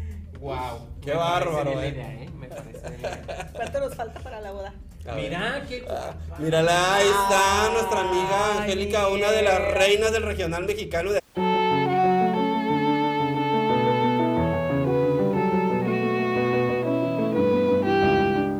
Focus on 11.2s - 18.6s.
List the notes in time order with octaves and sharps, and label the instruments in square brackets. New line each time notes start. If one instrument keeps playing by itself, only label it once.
[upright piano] F#3 [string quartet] A4
[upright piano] F#3
C#3
[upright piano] F#3 [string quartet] F#4
[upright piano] F#3
A3
[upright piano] C#4 [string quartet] A4
[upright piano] A3
D3
D4
D4
C#3
[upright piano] D4 [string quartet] A4
[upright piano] A3
B2
B4
B3
E4
[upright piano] E2 [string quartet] C#5
[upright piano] E2
C#3
[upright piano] F#4 [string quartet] B4
[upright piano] D3
G3
[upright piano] F#3 [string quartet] A4
[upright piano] F#3
B2
[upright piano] A3 [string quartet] F#4
[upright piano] A3
A3
B2
B2
B2
[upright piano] C#4 [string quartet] E4
[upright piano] E3
A3
[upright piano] G2 [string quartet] B4
[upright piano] B3
G2
[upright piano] E3 [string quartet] G4
[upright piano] C#2
C#2
D4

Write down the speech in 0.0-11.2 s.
Wow. Qué bárbaro, eh. idea, ¿eh? Me parece. ¿Cuánto nos falta para la boda? Mira, qué guapa. Mírala, ahí está nuestra amiga Ay, Angélica, una de las reinas del regional mexicano de